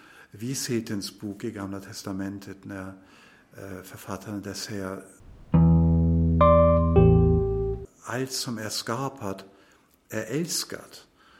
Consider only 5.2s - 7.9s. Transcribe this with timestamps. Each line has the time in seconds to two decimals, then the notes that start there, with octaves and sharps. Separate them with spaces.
5.54 E2
6.41 D5 C6 D6
6.96 A1 G4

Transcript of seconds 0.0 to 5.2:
Vishetens bok i Gamla Testamentet när äh, författaren där säger